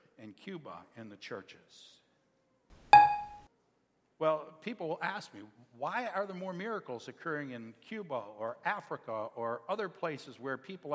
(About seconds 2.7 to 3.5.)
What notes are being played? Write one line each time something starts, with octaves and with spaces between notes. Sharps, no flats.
G#5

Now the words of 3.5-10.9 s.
Well, people will ask me, why are there more miracles occurring in Cuba or Africa or other places where people